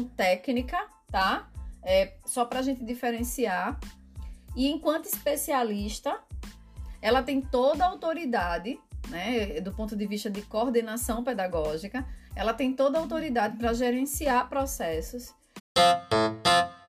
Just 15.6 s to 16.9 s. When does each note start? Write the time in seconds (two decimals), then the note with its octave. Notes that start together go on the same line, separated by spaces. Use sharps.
15.76 F3 C4
16.12 A2
16.45 F3 C4 F4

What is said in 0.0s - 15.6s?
técnica, tá? É, só para a gente diferenciar. E enquanto especialista, ela tem toda a autoridade, né, do ponto de vista de coordenação pedagógica, ela tem toda a autoridade para gerenciar processos,